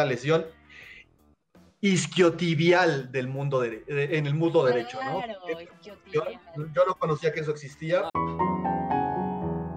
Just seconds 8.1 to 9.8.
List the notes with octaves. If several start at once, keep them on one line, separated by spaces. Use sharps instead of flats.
E2 B5 C#6
F#3 A#5 C6
E2 G5 A5
C#3 F#5 G#5
F#3
E2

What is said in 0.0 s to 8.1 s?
lesión isquiotibial del mundo de, en el mundo claro, derecho, ¿no? Yo, yo, no conocía que eso existía, no,